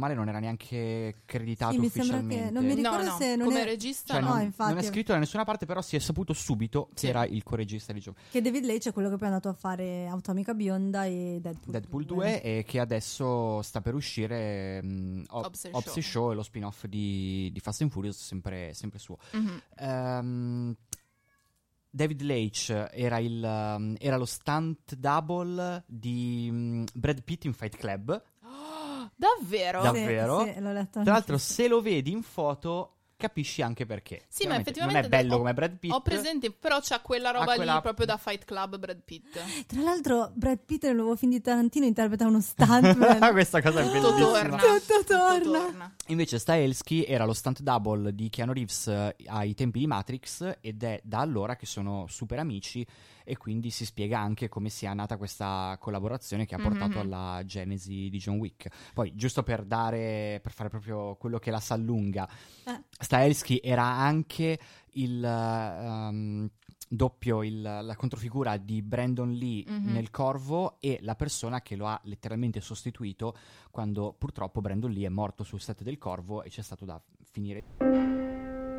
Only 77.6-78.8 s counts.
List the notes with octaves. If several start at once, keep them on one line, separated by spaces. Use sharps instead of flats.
C4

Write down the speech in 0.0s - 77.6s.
male non era neanche creditato Sì, ufficialmente. che- non mi ricordo no, no, se non come è- regista Cioè, no. non, No, infatti. non è scritto da nessuna parte, però si è saputo subito Sì. che era il co-regista di John Che David Leitch è quello che poi è andato a fare Atomica Bionda e Deadpool, Deadpool 2 e che adesso sta per uscire mh, Ob- Hobbs and Hobbs and Shaw. Shaw e lo spin-off di, di Fast and Furious, sempre, sempre suo. Mhm. Ehm, David Leitch era, il, um, era lo stunt double di mm, Brad Pitt in Fight Club. Davvero? Da- Sì, davvero? sì, l'ho letto Tra l'altro, se lo vedi in foto, capisci anche perché. Sì, ma effettivamente non è bello ho- come Brad Pitt. Ho presente, però c'ha quella roba quella- lì proprio da Fight Club Brad Pitt. Tra l'altro, Brad Pitt nel nuovo film di Tarantino interpreta uno stuntman. Questa cosa è Tutto bellissima. torna. Tutto torna. Invece Stahelski era lo stunt double di Keanu Reeves eh, ai tempi di Matrix ed è da allora che sono super amici e quindi si spiega anche come sia nata questa collaborazione che ha portato Mhm. alla genesi di John Wick. Poi, giusto per dare, per fare proprio quello che la sa lunga, Eh. Stahelski era anche il ehm, doppio, il- la controfigura di Brandon Lee Mhm. nel Corvo e la persona che lo ha letteralmente sostituito quando purtroppo Brandon Lee è morto sul set del Corvo e c'è stato da finire